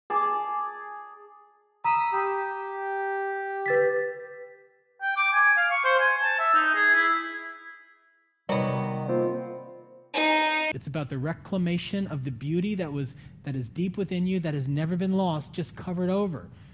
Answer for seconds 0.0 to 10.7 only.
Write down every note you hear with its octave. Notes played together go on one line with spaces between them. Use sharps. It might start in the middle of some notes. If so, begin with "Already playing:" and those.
G#4 A5 D6
A#5 B5 D#6 E6
G4
B4 A6 B6
G5
D6
G#5
F5
C#6
C5
G#5
A5
E5
D#4
G#4
E4
C3 D#3 F#3 G3 B3 D5
A#3 C4 F4
D#4